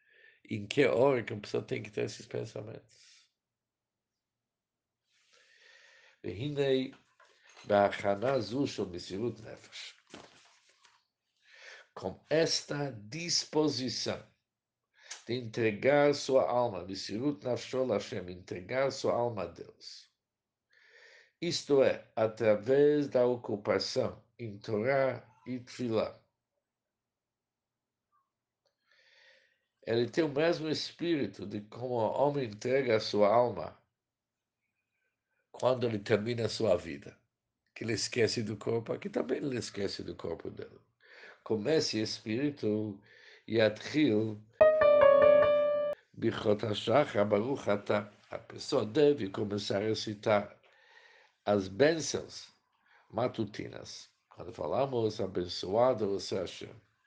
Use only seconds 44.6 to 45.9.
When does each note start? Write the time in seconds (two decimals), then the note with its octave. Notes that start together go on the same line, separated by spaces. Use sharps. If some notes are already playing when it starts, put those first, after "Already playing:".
44.61 D#5
44.81 D5
45.01 C#5
45.22 D5
45.42 D5